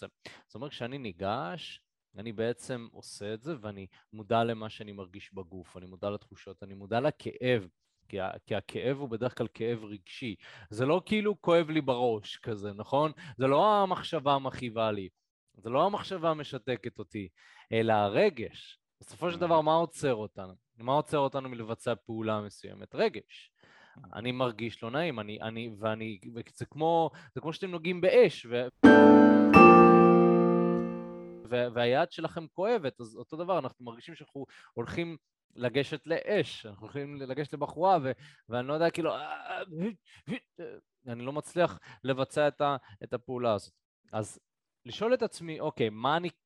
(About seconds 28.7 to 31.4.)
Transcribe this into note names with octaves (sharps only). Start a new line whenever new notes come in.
A2 B3 D4 A4 G6
F3 A#3 G5 D6 E7